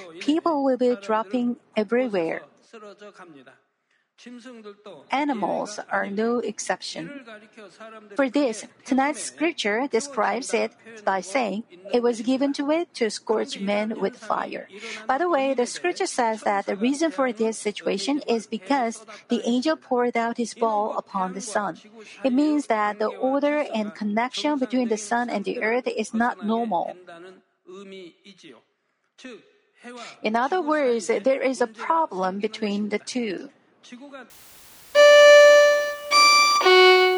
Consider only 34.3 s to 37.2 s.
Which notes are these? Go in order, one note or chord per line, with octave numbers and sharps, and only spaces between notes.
D5
D6
F#4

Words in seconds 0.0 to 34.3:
people will be dropping everywhere. Animals are no exception. For this, tonight's scripture describes it by saying, It was given to it to scorch men with fire. By the way, the scripture says that the reason for this situation is because the angel poured out his bowl upon the sun. It means that the order and connection between the sun and the earth is not normal. In other words, there is a problem between the two.